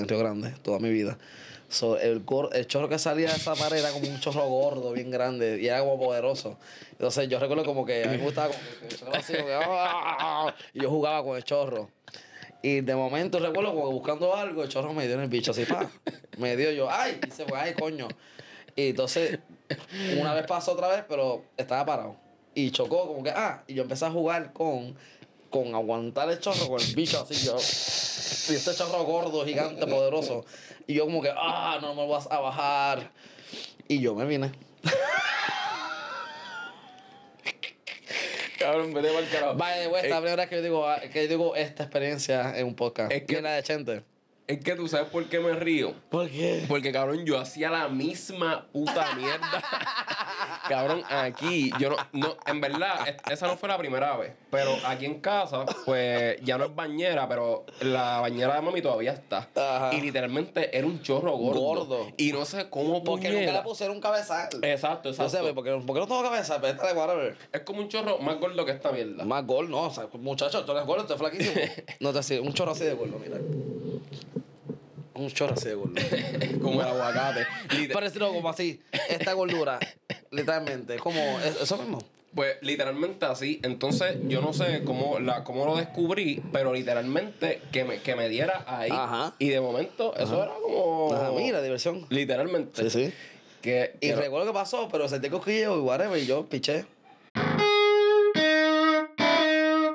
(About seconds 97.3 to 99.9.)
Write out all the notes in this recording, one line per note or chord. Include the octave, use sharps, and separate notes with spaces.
D#2 G#2
G#4
D#4
D4 E4
D#4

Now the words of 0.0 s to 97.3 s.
en Río Grande toda mi vida. So, el, gor- el chorro que salía de esa pared era como un chorro gordo, bien grande, y era como poderoso. Entonces yo recuerdo como que a mí me gustaba como que, que así, como que, ¡ah! y yo jugaba con el chorro. Y de momento recuerdo como que buscando algo, el chorro me dio en el bicho así, pa. Me dio yo, ¡ay! Y se fue, ¡ay, coño! Y entonces, una vez pasó otra vez, pero estaba parado. Y chocó, como que, ah, y yo empecé a jugar con, con aguantar el chorro con el bicho así, yo. Y este chorro gordo, gigante, poderoso. Y yo, como que, ah, no me vas a bajar. Y yo me vine. Cabrón, vete para el carajo. Vaya, esta es la primera vez que yo digo, que yo digo esta experiencia en un podcast. Es que- ¿Quién la de Chente? Es que tú sabes por qué me río. ¿Por qué? Porque, cabrón, yo hacía la misma puta mierda. cabrón, aquí, yo no, no, en verdad, es- esa no fue la primera vez. Pero aquí en casa, pues, ya no es bañera, pero la bañera de mami todavía está. Ajá. Y literalmente era un chorro gordo. Gordo. Y no sé cómo Porque nunca puñeta. le pusieron un cabezal. Exacto, No sé, exacto. ¿por qué, ¿por qué no tengo cabezal? Pero esta de whatever. Es como un chorro más gordo que esta mierda. Más gol, no. O sea, muchacho, tú eres gordo, tú eres flaquísimo. no te sé, un chorro así de gordo, mira. Un chorro así de gordo. como el aguacate. Parecido como así. Esta gordura, literalmente. Como es- eso mismo. Pues literalmente así. Entonces, yo no sé cómo, la, cómo lo descubrí, pero literalmente que me, que me diera ahí. Ajá. Y de momento, eso era como. Ah, mira, diversión. Literalmente. Sí, sí. Que, Y recuerdo que pasó, pero sentí cosquilleo y whatever, y yo piché.